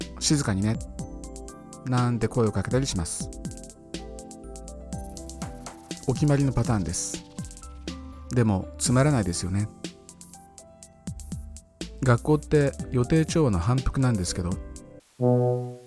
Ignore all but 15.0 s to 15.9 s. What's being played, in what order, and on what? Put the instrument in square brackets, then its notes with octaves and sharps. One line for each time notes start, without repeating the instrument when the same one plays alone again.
[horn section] B2